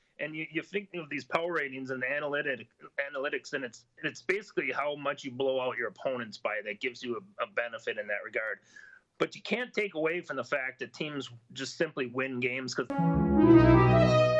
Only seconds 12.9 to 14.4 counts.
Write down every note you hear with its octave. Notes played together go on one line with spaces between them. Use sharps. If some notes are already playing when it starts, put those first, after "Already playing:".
Already playing: C#4
E3
C#2
C#2
D#4
B2 E4
D#4
B1 E4
B2 G4
D#5
B1
E5
B2 D#5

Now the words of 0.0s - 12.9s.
And you, you think of these power ratings and the analytic, analytics, and it's it's basically how much you blow out your opponents by that gives you a, a benefit in that regard. But you can't take away from the fact that teams just simply win games because